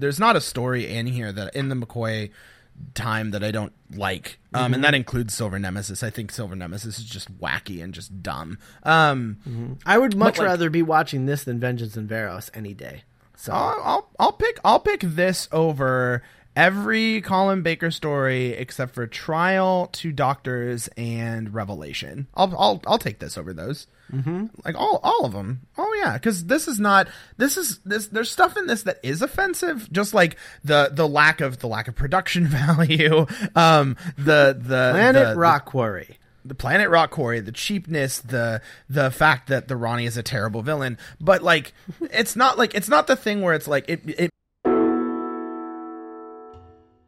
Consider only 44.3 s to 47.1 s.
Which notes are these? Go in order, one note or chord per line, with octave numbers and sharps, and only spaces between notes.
B3 E4 F#4 A4